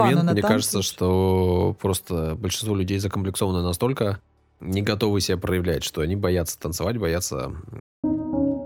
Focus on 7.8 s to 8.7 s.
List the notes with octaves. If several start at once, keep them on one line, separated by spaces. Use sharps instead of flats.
D#4
C#4